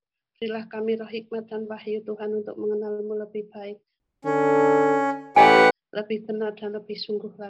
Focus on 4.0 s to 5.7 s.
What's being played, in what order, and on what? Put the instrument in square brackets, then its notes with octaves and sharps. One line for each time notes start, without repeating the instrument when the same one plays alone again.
[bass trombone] D3 [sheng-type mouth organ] C#4
[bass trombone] A1 [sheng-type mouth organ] G4 B4 F#5 [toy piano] D#5 G#5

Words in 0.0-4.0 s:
Berilah kami roh hikmat dan wahyu Tuhan untuk mengenalmu lebih baik,